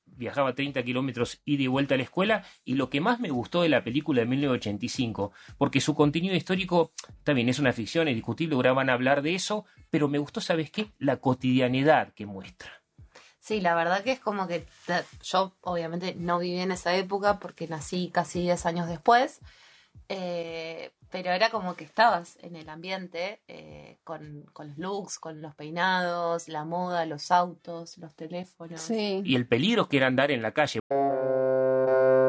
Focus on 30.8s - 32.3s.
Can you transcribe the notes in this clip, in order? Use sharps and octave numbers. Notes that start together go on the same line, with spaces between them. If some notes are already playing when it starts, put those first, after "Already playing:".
C#3
C3
C3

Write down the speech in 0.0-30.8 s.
viajaba 30 kilómetros ida y vuelta a la escuela y lo que más me gustó de la película de 1985, porque su contenido histórico también es una ficción, es discutible, ahora van a hablar de eso, pero me gustó, ¿sabes qué? La cotidianidad que muestra. Sí, la verdad que es como que yo obviamente no viví en esa época porque nací casi 10 años después, eh, pero era como que estabas en el ambiente eh, con, con, los looks, con los peinados, la moda, los autos, los teléfonos. Sí. Y el peligro que era andar en la calle.